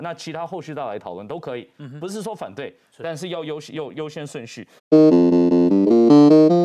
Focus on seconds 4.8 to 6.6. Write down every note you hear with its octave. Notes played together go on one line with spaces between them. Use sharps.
D#3
F2
F2
F2
G2
G#2
A#2
D3
D#3
F3